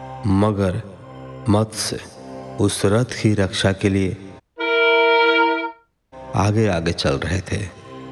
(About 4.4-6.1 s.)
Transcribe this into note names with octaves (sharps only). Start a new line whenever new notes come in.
E4 A#4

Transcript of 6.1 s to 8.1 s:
आगे आगे चल रहे थे।